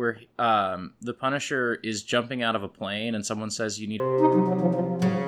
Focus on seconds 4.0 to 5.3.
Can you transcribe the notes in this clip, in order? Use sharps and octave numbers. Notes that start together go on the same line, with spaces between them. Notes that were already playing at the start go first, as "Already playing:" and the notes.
Already playing: C3
D#4
F#3
F#3
F3
F3
C#3 F#3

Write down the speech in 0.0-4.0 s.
where um, the Punisher is jumping out of a plane and someone says you need